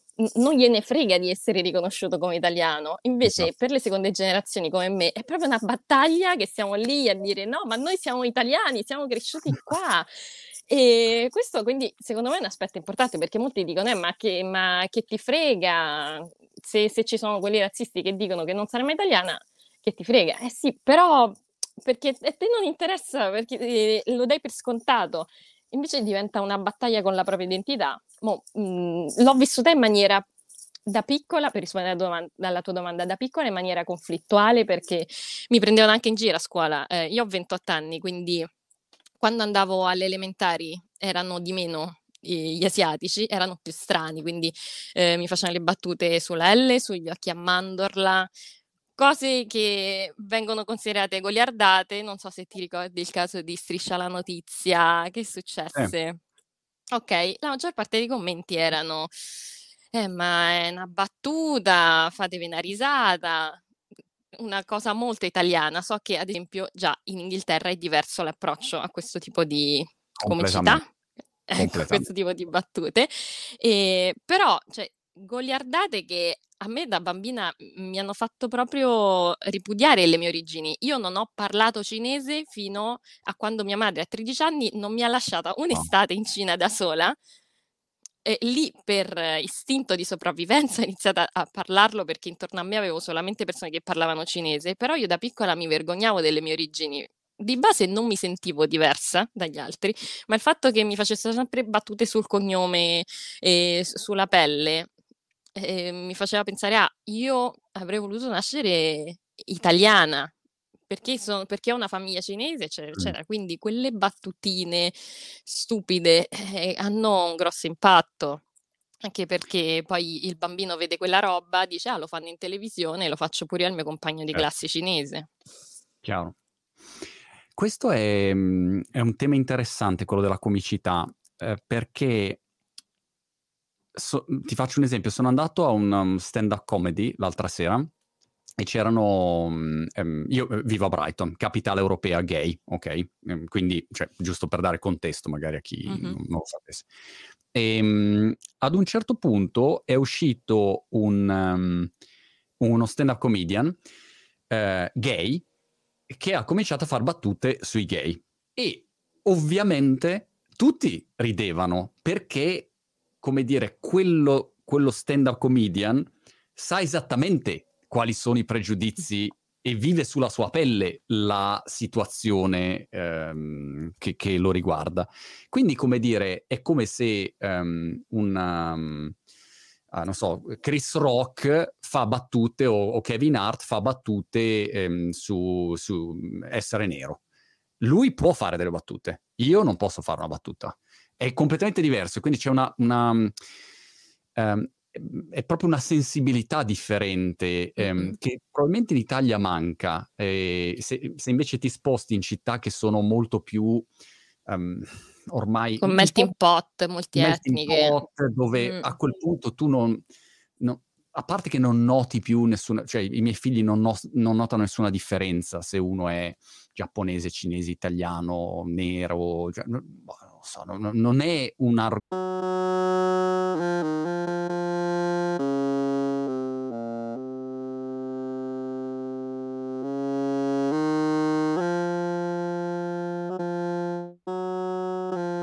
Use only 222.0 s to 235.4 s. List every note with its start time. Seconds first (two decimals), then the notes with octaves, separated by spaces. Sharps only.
222.12 F#3
222.42 F#3
223.55 D#3
223.60 F3
223.83 D#3
224.05 F3
224.27 F3
224.49 F3
225.39 C#3
226.27 C3
226.72 A#2
227.16 C3
229.83 C#3
230.72 D#3
231.57 F#3
231.60 F3
233.30 F#3
233.39 F3
234.27 F#3
235.11 F#3
235.16 F3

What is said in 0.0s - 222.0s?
non gliene frega di essere riconosciuto come italiano. Invece esatto. per le seconde generazioni come me è proprio una battaglia che siamo lì a dire: "No, ma noi siamo italiani, siamo cresciuti qua". E questo quindi secondo me è un aspetto importante perché molti dicono: "Eh, ma che ma che ti frega? Se se ci sono quelli razzisti che dicono che non sarei mai italiana, che ti frega?" Eh sì, però perché a te non interessa, perché eh, lo dai per scontato. Invece diventa una battaglia con la propria identità. Mo, mhmm, l'ho vissuta in maniera da piccola, per rispondere alla, doman- alla, tua domanda, da piccola in maniera conflittuale perché mi prendevano anche in giro a scuola. Eh, io ho 28 anni, quindi quando andavo alle elementari erano di meno gli asiatici, erano più strani, quindi eh, mi facevano le battute sulla L, sugli occhi a mandorla, cose che vengono considerate goliardate. Non so se ti ricordi il caso di Striscia la notizia, che successe? Eh. Ok, la maggior parte dei commenti erano: Eh, ma è una battuta, fatevi una risata una cosa molto italiana. So che ad esempio già in Inghilterra è diverso l'approccio a questo tipo di comicità, a questo tipo di battute. E, però, cioè, goliardate che a me da bambina mi hanno fatto proprio ripudiare le mie origini. Io non ho parlato cinese fino a quando mia madre a 13 anni non mi ha lasciata un'estate in Cina da sola e lì per istinto di sopravvivenza ho iniziato a parlarlo perché intorno a me avevo solamente persone che parlavano cinese, però io da piccola mi vergognavo delle mie origini. Di base non mi sentivo diversa dagli altri, ma il fatto che mi facessero sempre battute sul cognome e sulla pelle eh, mi faceva pensare, ah, io avrei voluto nascere italiana, perché, sono, perché ho una famiglia cinese, eccetera, eccetera. Quindi quelle battutine stupide eh, hanno un grosso impatto. Anche perché poi il bambino vede quella roba, dice: Ah, lo fanno in televisione, lo faccio pure al mio compagno di classe cinese. Chiaro. Questo è, mhmm, è un tema interessante, quello della comicità, eh, perché so, ti faccio un esempio: sono andato a un um, stand-up comedy l'altra sera e c'erano, um, io eh, vivo a Brighton, capitale europea gay, ok? Um, quindi, cioè, giusto per dare contesto magari a chi mm-hmm. non, lo sapesse. E, um, ad un certo punto è uscito un, uno stand-up comedian uh, gay che ha cominciato a fare battute sui gay. E ovviamente tutti ridevano perché, come dire, quello, quello stand-up comedian sa esattamente quali sono i pregiudizi e vive sulla sua pelle la situazione ehm, che, che, lo riguarda. Quindi, come dire, è come se um, una, um, ah, non so, Chris Rock fa battute o, o Kevin Hart fa battute ehm, su, su, essere nero. lui può fare delle battute, io non posso fare una battuta. È completamente diverso, quindi c'è una... una um, è proprio una sensibilità differente ehm, mm-hmm. che probabilmente in Italia manca. Eh, se, se, invece ti sposti in città che sono molto più um, ormai... Con melting pot, molti etniche. Pot, dove mm. a quel punto tu non, no, a parte che non noti più nessuna, cioè i miei figli non, no, non, notano nessuna differenza se uno è giapponese, cinese, italiano, nero, cioè, boh, so, non, non è una,